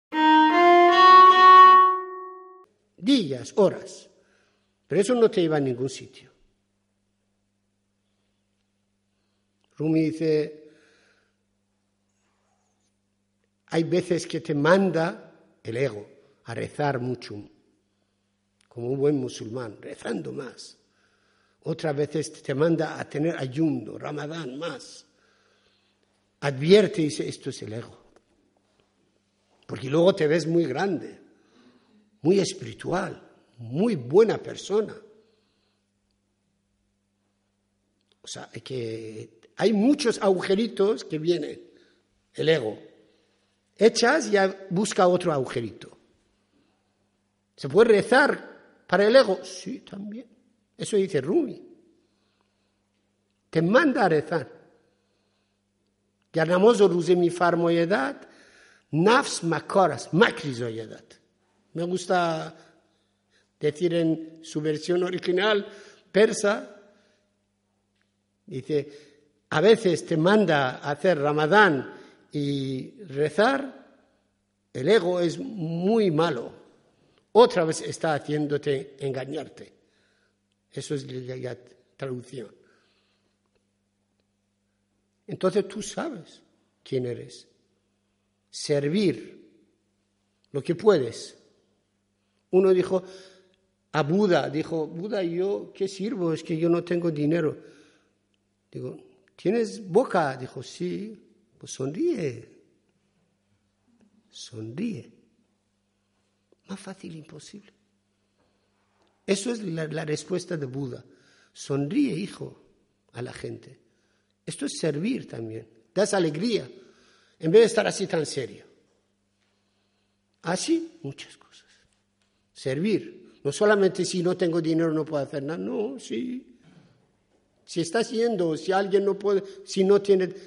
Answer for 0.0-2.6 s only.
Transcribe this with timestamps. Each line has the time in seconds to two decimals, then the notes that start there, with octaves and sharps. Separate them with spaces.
0.13 D#4
0.51 F4
0.90 F#4
1.29 F#4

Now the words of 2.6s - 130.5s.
Días, horas. Pero eso no te lleva a ningún sitio. Rumi dice, hay veces que te manda el ego a rezar mucho, como un buen musulmán, rezando más. Otras veces te manda a tener ayuno, ramadán más. Advierte y dice, esto es el ego. Porque luego te ves muy grande, muy espiritual, muy buena persona. O sea, que hay muchos agujeritos que vienen, el ego. Echas ya busca otro agujerito. Se puede rezar ¿Para el ego? Sí, también. Eso dice Rumi. Te manda a rezar. Yarnamozo mi farmoyedat, nafs makoras, makrizoyedat. Me gusta decir en su versión original persa, dice, a veces te manda hacer ramadán y rezar, el ego es muy malo otra vez está haciéndote engañarte. Eso es la traducción. Entonces tú sabes quién eres. Servir lo que puedes. Uno dijo, a Buda, dijo, Buda, ¿yo qué sirvo? Es que yo no tengo dinero. Digo, ¿tienes boca? Dijo, sí, pues sonríe. Sonríe. Más fácil imposible. Eso es la, la respuesta de Buda. Sonríe, hijo, a la gente. Esto es servir también. Das alegría en vez de estar así tan serio. Así, muchas cosas. Servir. No solamente si no tengo dinero no puedo hacer nada. No, sí. Si estás yendo, si alguien no puede, si no tiene